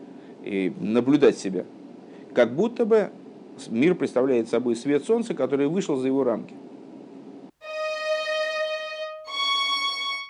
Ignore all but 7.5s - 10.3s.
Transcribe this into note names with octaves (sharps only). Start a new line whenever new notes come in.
D#5
C#6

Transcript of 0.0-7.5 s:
и наблюдать себя, как будто бы мир представляет собой свет Солнца, который вышел за его рамки.